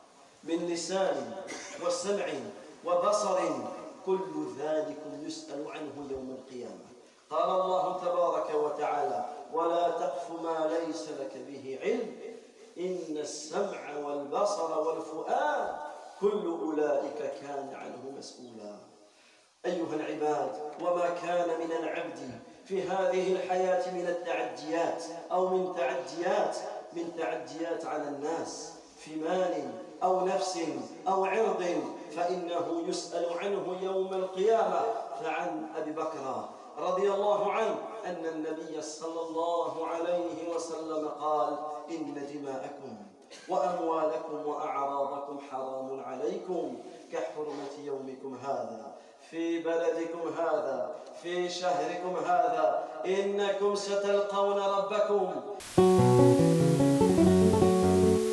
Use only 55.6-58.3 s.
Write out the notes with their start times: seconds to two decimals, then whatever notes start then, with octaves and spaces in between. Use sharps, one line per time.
55.77 F#3 F#4
55.98 B2
56.19 C#4
56.39 E3
56.60 C#3
56.80 C#4
57.00 F#3 A4
57.09 F#4
57.18 E4
57.22 F#2 F#4
57.42 A3
57.53 A4
57.62 F#3 F#4
57.83 F#2
58.03 A3